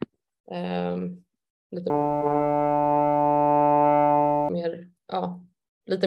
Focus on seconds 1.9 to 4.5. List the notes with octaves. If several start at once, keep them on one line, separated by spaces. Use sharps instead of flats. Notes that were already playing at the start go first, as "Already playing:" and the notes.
Already playing: D3
D3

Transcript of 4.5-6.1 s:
mer, ja, lite